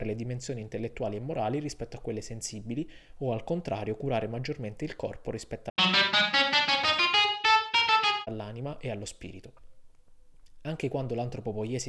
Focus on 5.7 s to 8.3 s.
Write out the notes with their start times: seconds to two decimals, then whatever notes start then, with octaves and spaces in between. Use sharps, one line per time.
5.79 F#3
5.94 G3
6.14 G#3
6.34 C#4
6.53 D4
6.69 C#4
6.85 D#4
6.99 F4
7.14 G#4
7.45 A4
7.75 A#4
7.89 A4
8.04 G#4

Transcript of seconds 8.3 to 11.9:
all'anima e allo spirito. Anche quando l'antropopoiesi